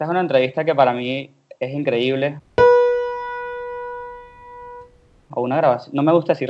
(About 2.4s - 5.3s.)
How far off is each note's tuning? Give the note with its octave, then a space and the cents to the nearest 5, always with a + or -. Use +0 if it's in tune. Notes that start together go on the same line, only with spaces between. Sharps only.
B4 -25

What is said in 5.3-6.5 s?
o una grabación, no me gusta decir